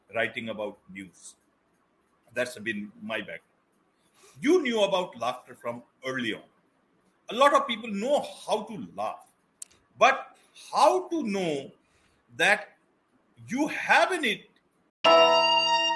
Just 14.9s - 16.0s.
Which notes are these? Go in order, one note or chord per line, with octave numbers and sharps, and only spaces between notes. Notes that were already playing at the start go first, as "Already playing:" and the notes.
E3 B3 E5 A#5